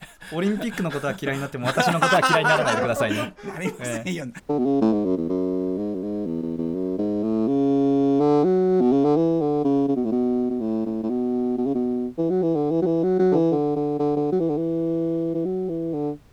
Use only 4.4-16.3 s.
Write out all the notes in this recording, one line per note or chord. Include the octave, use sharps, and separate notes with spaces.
D3
B2
C#3
A2
G#2
F#2
E2
F#2
G#2
F#2
G#2
E2
E2
E2
F#2
G#2
A2
C#3
D3
F#3
B2
C#3
D3
E3
D3
C#3
C#3
B2
A2
B2
B2
A2
A2
A2
B2
B2
C#3
B2
E3
F#3
E3
D3
E3
F#3
E3
F#3
F#3
D3
E3
D3
D3
D3
D3
F#3
E3
D3
E3
E3
F#3
E3
D3